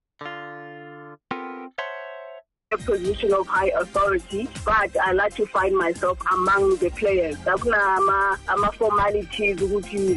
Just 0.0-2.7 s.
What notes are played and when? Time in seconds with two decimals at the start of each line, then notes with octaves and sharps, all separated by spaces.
0.21 D3 F4
1.31 B3 C4 F4 G4 A4 A#4
1.78 C5 C#5 E5 F#5 A5 C6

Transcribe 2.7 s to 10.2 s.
a position of high authority but i like to find myself among the players. Akunama ama-formalities ukuthi